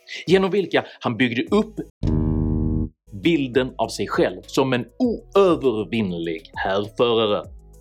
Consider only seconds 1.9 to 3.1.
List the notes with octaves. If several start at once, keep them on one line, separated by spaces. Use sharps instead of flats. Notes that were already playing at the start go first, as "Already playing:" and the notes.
G1 D#2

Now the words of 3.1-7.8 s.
bilden av sig själv som en oövervinnlig härförare.